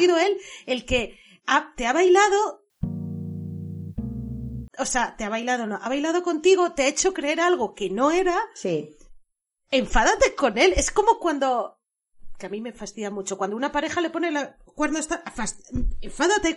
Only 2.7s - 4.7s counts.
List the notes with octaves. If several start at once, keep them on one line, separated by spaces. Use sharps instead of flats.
G2 D#3 F#3 A#3
C2 B2 G#3 A#3